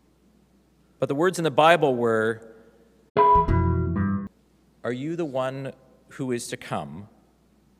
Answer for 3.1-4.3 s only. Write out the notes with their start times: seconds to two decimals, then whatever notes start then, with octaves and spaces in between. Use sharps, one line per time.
3.17 G#4 E5 B5
3.35 E3
3.48 F2 B2 E3
3.96 G2